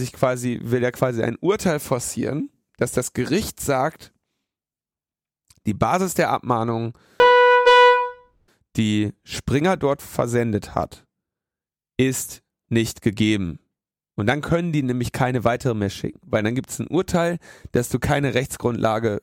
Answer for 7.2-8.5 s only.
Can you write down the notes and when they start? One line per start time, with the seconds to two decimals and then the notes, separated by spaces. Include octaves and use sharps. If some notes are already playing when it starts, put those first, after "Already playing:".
Already playing: B4
7.66 B4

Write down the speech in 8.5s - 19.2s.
die Springer dort versendet hat, ist nicht gegeben. Und dann können die nämlich keine weitere mehr schicken, weil dann gibt es ein Urteil, dass du keine Rechtsgrundlage